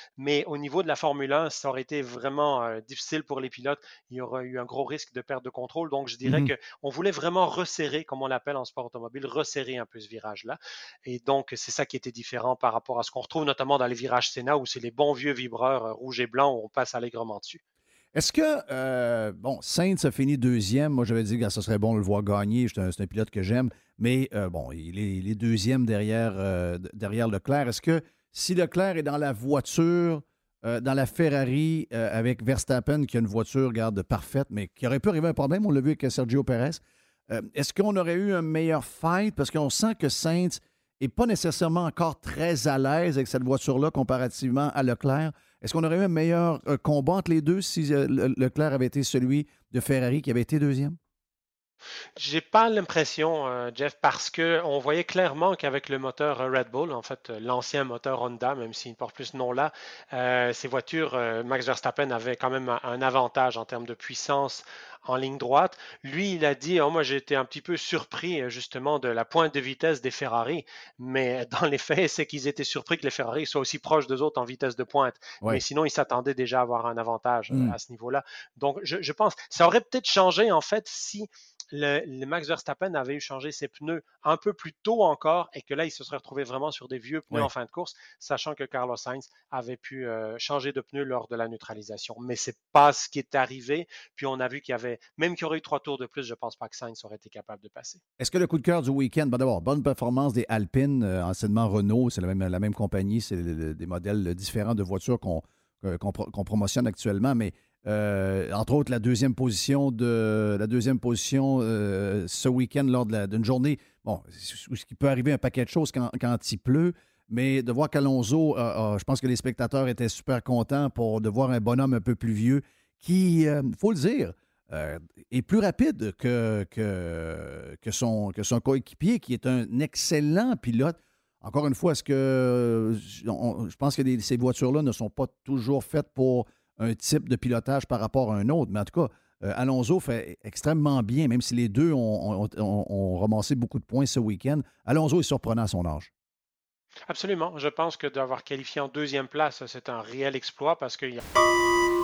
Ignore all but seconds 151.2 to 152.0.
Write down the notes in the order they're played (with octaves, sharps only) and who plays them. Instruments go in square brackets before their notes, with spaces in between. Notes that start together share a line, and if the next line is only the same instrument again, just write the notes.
[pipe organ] F4 [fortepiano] D#5 C#6 D6 [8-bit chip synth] B5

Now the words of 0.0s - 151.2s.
Mais au niveau de la Formule 1, ça aurait été vraiment euh, difficile pour les pilotes. Il y aurait eu un gros risque de perte de contrôle. Donc, je dirais mhm. qu'on voulait vraiment resserrer, comme on l'appelle en sport automobile, resserrer un peu ce virage-là. Et donc, c'est ça qui était différent par rapport à ce qu'on retrouve notamment dans les virages Sénat où c'est les bons vieux vibreurs euh, rouge et blanc où on passe allègrement dessus. Est-ce que, euh, bon, Sainz a fini deuxième. Moi, j'avais dit que ça serait bon de le voir gagner. C'est un, pilote que j'aime. Mais, euh, bon, il est, deuxième derrière, derrière Leclerc. Est-ce que si Leclerc est dans la voiture, dans la Ferrari avec Verstappen, qui a une voiture, garde parfaite, mais qui aurait pu arriver un problème, on l'a vu avec Sergio Perez, est-ce qu'on aurait eu un meilleur fight? Parce qu'on sent que Sainz et pas nécessairement encore très à l'aise avec cette voiture-là comparativement à Leclerc. Est-ce qu'on aurait eu un meilleur euh, combat entre les deux si euh, Leclerc avait été celui de Ferrari qui avait été deuxième? J'ai pas l'impression, euh, Jeff, parce que on voyait clairement qu'avec le moteur euh, Red Bull, en fait, euh, l'ancien moteur Honda, même s'il ne porte plus ce nom-là, ces voitures, Max Verstappen avait quand même un, avantage en termes de puissance en ligne droite. Lui, il a dit, oh, moi j'ai été un petit peu surpris justement de la pointe de vitesse des Ferrari, mais dans les faits, c'est qu'ils étaient surpris que les Ferrari soient aussi proches d'eux autres en vitesse de pointe. Mais sinon, ils s'attendaient déjà à avoir un avantage mm. à ce niveau-là. Donc, je, je pense, ça aurait peut-être changé en fait si le, Max Verstappen avait eu changé ses pneus un peu plus tôt encore et que là, il se serait retrouvé vraiment sur des vieux pneus en fin de course, sachant que Carlos Sainz avait pu euh, changer de pneus lors de la neutralisation. Mais c'est pas ce qui est arrivé. Puis on a vu qu'il y avait, même qu'il y aurait eu trois tours de plus, je pense pas que Sainz aurait été capable de passer. Est-ce que le coup de cœur du week-end, ben d'abord, bonne performance des Alpine, euh, anciennement Renault, c'est la même, la même compagnie, c'est des modèles différents de voitures qu'on qu'on promotionne actuellement, mais euh, entre autres, la deuxième position de la deuxième position euh, ce week-end lors d'une journée. Bon, ce qui peut arriver un paquet de choses quand, il pleut, mais de voir qu'Alonso, je pense que les spectateurs étaient super contents pour de voir un bonhomme un peu plus vieux qui, il euh, faut le dire, est plus rapide que, que, son, que son coéquipier, qui est un excellent pilote. Encore une fois, est-ce que je pense que ces voitures-là ne sont pas toujours faites pour un type de pilotage par rapport à un autre. Mais en tout cas, euh, Alonso fait extrêmement bien, même si les deux ont, ont ramassé beaucoup de points ce week-end. Alonso est surprenant à son âge. Absolument. Je pense que d'avoir qualifié en deuxième place, c'est un réel exploit parce qu'il n'y